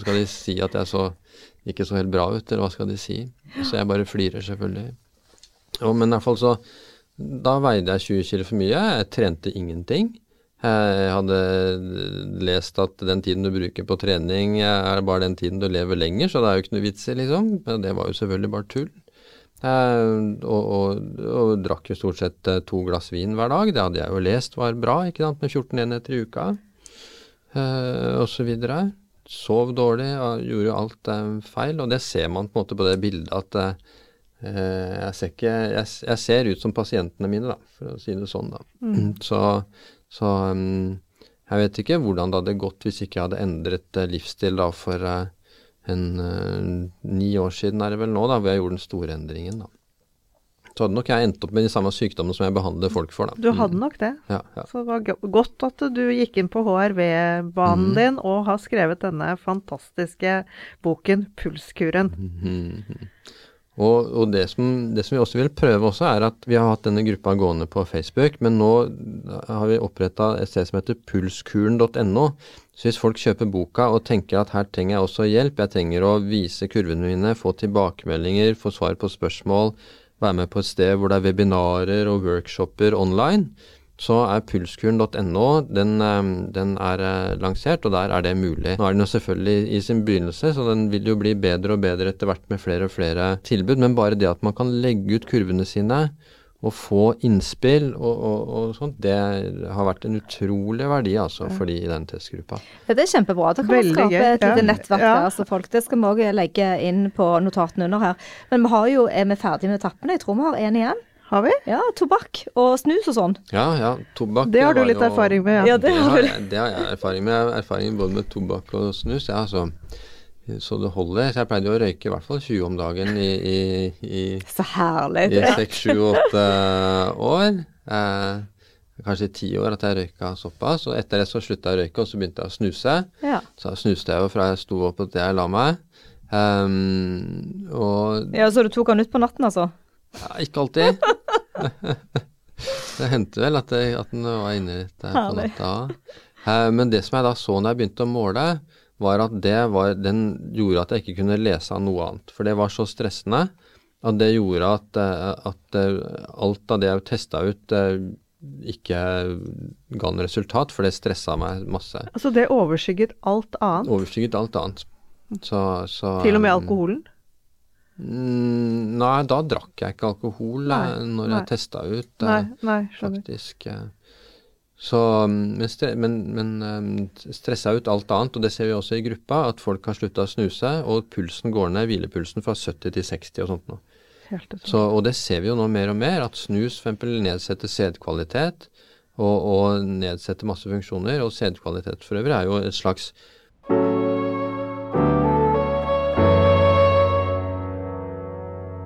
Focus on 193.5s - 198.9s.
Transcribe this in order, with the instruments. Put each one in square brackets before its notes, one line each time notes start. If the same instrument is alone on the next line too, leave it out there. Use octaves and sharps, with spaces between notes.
[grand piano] A2 F#3 C#4 F#4 A4 [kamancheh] C#5
[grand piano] D2 D3 F#3 B3 [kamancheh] G4
[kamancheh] A4
C#5
C#5
[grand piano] F#2 E3 A3 [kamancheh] C#5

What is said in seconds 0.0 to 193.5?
Skal de si at jeg så ikke så helt bra ut, eller hva skal de si? Så jeg bare flirer, selvfølgelig. Og, men i hvert fall så da veide jeg 20 kg for mye. Jeg trente ingenting. Jeg hadde lest at den tiden du bruker på trening er bare den tiden du lever lenger, så det er jo ikke noe vits i, liksom. Men det var jo selvfølgelig bare tull. og, og, og, drakk jo stort sett eh, to glass vin hver dag. Det hadde jeg jo lest var bra, ikke sant, med 14 enheter i uka. Uh, og så videre. Sov dårlig, gjorde jo alt feil. Og det ser man på en måte på det bildet at Eh, jeg ser, ikke, jeg, jeg, ser ut som pasientene mine, da, for å si det sånn. da. Mm. Så, så um, jeg vet ikke hvordan det hadde gått hvis ikke jeg hadde endret uh, livsstil da for uh, en ni år siden er det vel nå, da, hvor jeg gjorde den store endringen. da. Så hadde nok jeg endt opp med de samme sykdommene som jeg behandler folk for. da. Du hadde mm. nok det. Ja, ja. Så det var godt at du gikk inn på HRV-banen mm. din og har skrevet denne fantastiske boken 'Pulskuren'. Mm. Og, og det, som, det, som, vi også vil prøve også, er at vi har hatt denne gruppa gående på Facebook, men nå har vi oppretta et sted som heter pulskuren.no. Så hvis folk kjøper boka og tenker at her trenger jeg også hjelp, jeg trenger å vise kurvene mine, få tilbakemeldinger, få svar på spørsmål, være med på et sted hvor det er webinarer og workshoper online, så er pulskuren.no den, eh, den, er eh, lansert, og der er det mulig. Nå er den jo selvfølgelig i sin begynnelse, så den vil jo bli bedre og bedre etter hvert med flere og flere tilbud. Men bare det at man kan legge ut kurvene sine og få innspill og, og, og sånt, det har vært en utrolig verdi altså for de i den testgruppa. Ja, det er kjempebra. Da kan man skape et lite nettverk ja. der. altså folk. Det skal vi òg legge inn på notatene under her. Men vi har jo, er vi ferdige med etappene? Jeg tror vi har én igjen. Har vi? Ja, tobakk og snus og sånn. Ja, ja, tobakk Det har du litt jo, erfaring med, ja. ja det, har det, har, jeg erfaring med. Jeg har erfaring både med tobakk og snus. Ja, så, Så det holder. Så jeg pleide å røyke i hvert fall 20 om dagen i, i, i Så herlig. I 6-7-8 år. Eh, kanskje i ti år at jeg røyka såpass. Og etter det så slutta jeg å røyke, og så begynte jeg å snuse. Ja. Så snuste jeg jo fra jeg sto opp til jeg la meg. Um, og Ja, Så du tok han ut på natten, altså? Ja, ikke alltid. det hendte vel at, jeg, at den var inne der på natta. Eh, men det som jeg da så når jeg begynte å måle, var at det var, den gjorde at jeg ikke kunne lese av noe annet. For det var så stressende at det gjorde at, eh, at eh, alt av det jeg testa ut, ikke ga noe resultat, for det stressa meg masse. Altså det overskygget alt annet? Overskygget alt annet. Så, så, Til og med alkoholen? Mm, nei, da drakk jeg ikke alkohol nei, eh, når nei. jeg testa ut. Nei, nei, skjønner. Faktisk. Eh. Så, men, men, men eh, stressa ut alt annet, og det ser vi også i gruppa, at folk har slutta å snuse, og pulsen går ned, hvilepulsen fra 70 til 60 og sånt noe. Så, og det ser vi jo nå mer og mer, at snus f.eks. nedsetter sædkvalitet og, og nedsetter masse funksjoner. Og sædkvalitet for øvrig er jo et slags